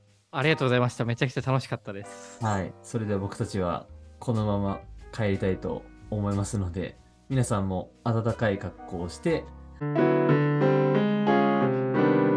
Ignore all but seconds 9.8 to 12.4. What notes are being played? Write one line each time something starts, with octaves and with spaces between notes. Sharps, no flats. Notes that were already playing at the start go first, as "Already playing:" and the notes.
Already playing: D3
F#3 B3 E4
D3
G3 C4
G#3
C#4 F4 G#4
C3
D#3 G3 B3 D4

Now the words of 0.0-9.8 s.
ありがとうございました。めちゃくちゃ楽しかったです。はい。それでは僕たちはこのまま帰りたいと思いますので、皆さんも暖かい格好をして